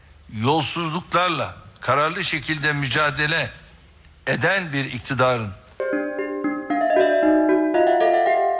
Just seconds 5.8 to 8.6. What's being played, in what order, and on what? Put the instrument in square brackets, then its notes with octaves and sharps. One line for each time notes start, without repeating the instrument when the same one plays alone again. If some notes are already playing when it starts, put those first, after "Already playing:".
Already playing: [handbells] G4 C5 D5
D4
G4
D4
D4 F5
E5
D#5
F#4 D5 E5
D#4
F#4
F4 D#5 F5
E5 F#5
A4 D#5 F5
E5 F#5
G4 F5 G5